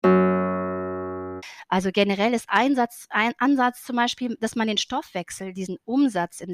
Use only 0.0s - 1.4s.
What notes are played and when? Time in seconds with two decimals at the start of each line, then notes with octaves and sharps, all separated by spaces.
0.04 F#2